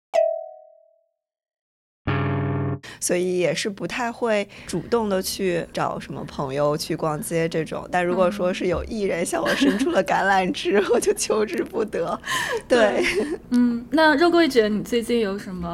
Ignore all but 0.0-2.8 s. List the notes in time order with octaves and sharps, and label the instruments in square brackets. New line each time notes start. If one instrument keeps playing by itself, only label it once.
[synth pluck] D#5 E5 F#5
[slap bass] G2 C#3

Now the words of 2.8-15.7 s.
所以也是不太会主动的去找什么朋友去逛街这种。但如果说是有艺人向我伸出了橄榄枝，我就求之不得。对，嗯，那肉桂姐，你最近有什